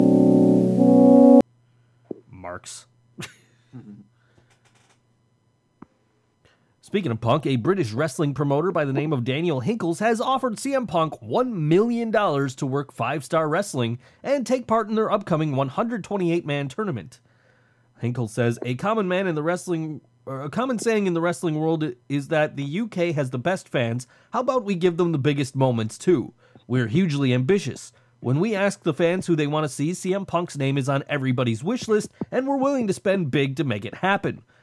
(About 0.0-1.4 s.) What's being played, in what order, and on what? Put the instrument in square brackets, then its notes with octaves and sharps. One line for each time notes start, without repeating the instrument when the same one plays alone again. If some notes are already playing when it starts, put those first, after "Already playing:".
Already playing: [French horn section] B2 F#3 A3 C4 D4
B3 C#4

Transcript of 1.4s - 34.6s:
Marks. Speaking of Punk, a British wrestling promoter by the name of Daniel Hinkles has offered CM Punk $1 million to work five star wrestling and take part in their upcoming 128 man tournament. Hinkle says a common man in the wrestling a common saying in the wrestling world is that the UK has the best fans. How about we give them the biggest moments too? We're hugely ambitious. When we ask the fans who they want to see, CM Punk's name is on everybody's wish list, and we're willing to spend big to make it happen.